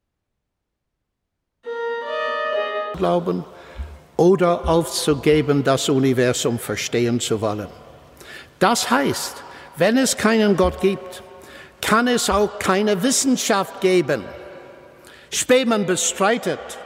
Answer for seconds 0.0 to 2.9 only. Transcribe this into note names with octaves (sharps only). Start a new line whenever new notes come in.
A#4
D5 D#5
G#4 D#5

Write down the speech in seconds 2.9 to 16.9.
glauben oder aufzugeben, das Universum verstehen zu wollen. Das heißt, wenn es keinen Gott gibt, kann es auch keine Wissenschaft geben. Spemann bestreitet